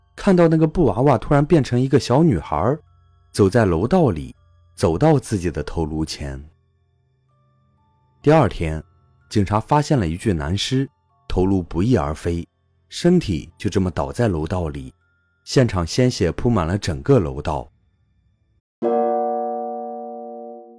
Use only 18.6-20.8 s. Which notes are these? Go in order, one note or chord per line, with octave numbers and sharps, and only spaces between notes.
A#3 F4 A#4 D5 F#5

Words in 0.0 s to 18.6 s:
看到那个布娃娃突然变成一个小女孩，走在楼道里，走到自己的头颅前。第二天，警察发现了一具男尸，头颅不翼而飞，身体就这么倒在楼道里，现场鲜血铺满了整个楼道。